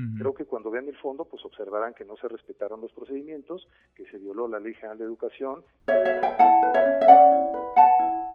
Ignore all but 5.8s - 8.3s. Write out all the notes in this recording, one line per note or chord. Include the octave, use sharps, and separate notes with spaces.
C#5 E5
F#4
C#5 E5
B4
E5 G5
E4 F#5 A5
B4
C#5 E5
C#4
E5
C#4 D5 F#5
E4
B4
B4 F#5 A5
E4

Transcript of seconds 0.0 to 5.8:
Creo que cuando vean el fondo, pues observarán que no se respetaron los procedimientos, que se violó la Ley General de Educación